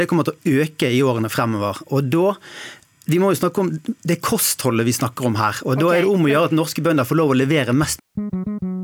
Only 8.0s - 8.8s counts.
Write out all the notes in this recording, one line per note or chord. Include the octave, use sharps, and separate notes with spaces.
G#3
F#3
G#3
F#3